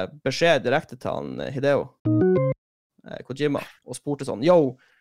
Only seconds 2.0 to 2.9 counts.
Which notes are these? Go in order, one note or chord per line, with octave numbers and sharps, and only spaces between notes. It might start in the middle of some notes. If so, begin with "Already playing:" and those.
A#2 D#4
F#3 F#4
C#3 C5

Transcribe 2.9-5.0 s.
eh, Kojima og spurte sånn Yo,